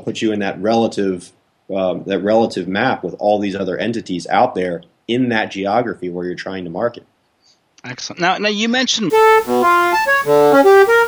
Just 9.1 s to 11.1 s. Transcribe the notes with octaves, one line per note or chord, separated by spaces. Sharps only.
A4
B2
F4
A5
C#5
D3
C#4
G4
A#4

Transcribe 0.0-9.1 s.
put you in that relative um, that relative map with all these other entities out there in that geography where you're trying to market. Excellent. Now, now you mentioned